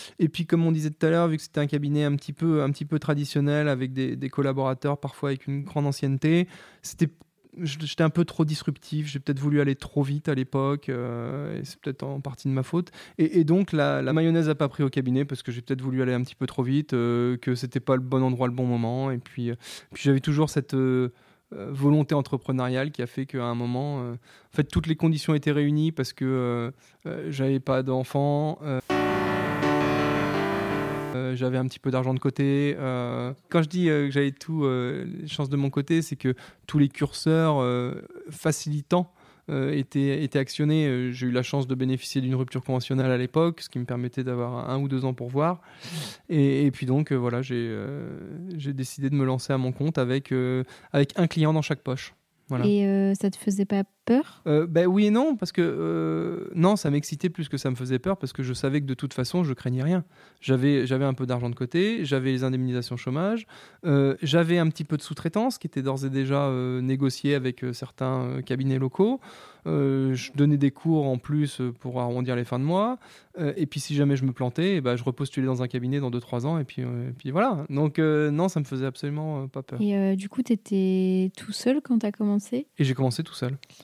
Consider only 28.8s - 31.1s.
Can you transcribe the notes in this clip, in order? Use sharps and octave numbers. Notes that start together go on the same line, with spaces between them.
A1 D4 F#4
G2
A1
D3
D3 D4 F#4
A1
D3
G2
G2 E4 G4
A1
D3
D3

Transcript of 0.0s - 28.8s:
Et puis, comme on disait tout à l'heure, vu que c'était un cabinet un petit peu, un petit peu traditionnel, avec des, collaborateurs parfois avec une grande ancienneté, c'était j'étais un peu trop disruptif, j'ai peut-être voulu aller trop vite à l'époque, euh, et c'est peut-être en partie de ma faute. Et, donc la, mayonnaise n'a pas pris au cabinet parce que j'ai peut-être voulu aller un petit peu trop vite, que c'était pas le bon endroit, le bon moment. Et puis, puis j'avais toujours cette euh, volonté entrepreneuriale qui a fait qu'à un moment, euh, en fait, toutes les conditions étaient réunies parce que euh, j'avais pas d'enfants,